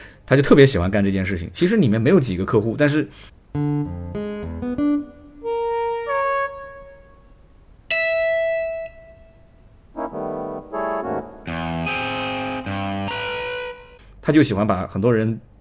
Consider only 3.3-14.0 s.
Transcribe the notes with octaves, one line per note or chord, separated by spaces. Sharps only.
D3
F2
G#3
E2
B3
D4
A#4
C#5
E5
A#3 C#4 D#4 E4
D#3 G3 A3 B3
G3 A3 E4 G#4 A4 C#5
D#2 G#2 A3 A#3 C#4 F#4
E2
C4 G#4
G2
B4 A#5